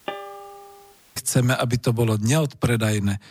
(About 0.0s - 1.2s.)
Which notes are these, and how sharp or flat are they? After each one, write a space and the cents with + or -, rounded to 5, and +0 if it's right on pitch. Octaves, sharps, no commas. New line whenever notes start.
G4 +40 D5 +0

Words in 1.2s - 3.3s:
chceme, aby to bolo neodpredajné,